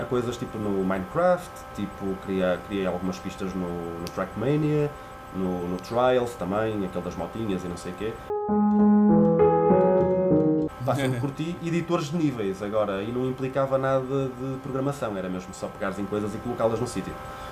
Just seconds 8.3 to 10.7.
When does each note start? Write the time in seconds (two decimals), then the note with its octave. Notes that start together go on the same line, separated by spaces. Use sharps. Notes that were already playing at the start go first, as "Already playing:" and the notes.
Already playing: G#4
8.48 G#3
8.79 G#3
9.09 E3
9.39 G#4
9.70 F#3
10.00 F#3
10.31 D#3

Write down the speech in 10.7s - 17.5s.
Pá, sempre curti editores de níveis agora e não implicava nada de programação, era mesmo só pegares em coisas e colocá-las no sítio.